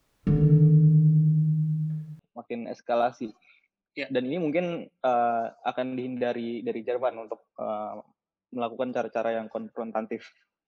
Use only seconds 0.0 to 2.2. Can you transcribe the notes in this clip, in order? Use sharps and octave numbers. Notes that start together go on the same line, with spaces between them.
D3 D#3